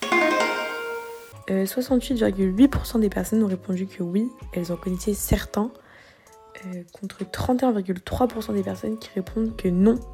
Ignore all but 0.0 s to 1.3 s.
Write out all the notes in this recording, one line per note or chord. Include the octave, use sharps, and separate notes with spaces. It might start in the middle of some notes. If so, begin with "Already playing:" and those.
C#5
F4
D#4
C5
A#4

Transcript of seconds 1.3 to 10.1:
68,8% euh, des personnes ont répondu que oui, elles en connaissaient certains, euh, contre 31,3% des personnes qui répondent que non,